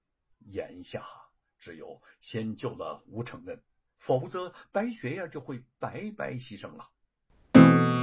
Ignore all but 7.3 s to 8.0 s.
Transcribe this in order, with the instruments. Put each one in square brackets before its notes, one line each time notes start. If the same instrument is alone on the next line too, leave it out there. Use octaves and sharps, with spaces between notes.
[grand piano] B2 [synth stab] E3 A3 C4